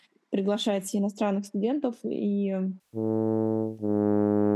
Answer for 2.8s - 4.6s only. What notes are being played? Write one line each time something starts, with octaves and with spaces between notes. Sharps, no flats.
A2
G#2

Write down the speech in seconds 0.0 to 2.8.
приглашать иностранных студентов и